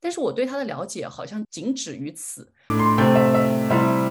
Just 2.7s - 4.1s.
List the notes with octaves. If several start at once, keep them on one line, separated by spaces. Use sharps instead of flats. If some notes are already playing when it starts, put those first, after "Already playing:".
Already playing: A2 A3 D4 D6
C6
C3 A3 C4 G5
E5
E5
C3 G3 E4 E5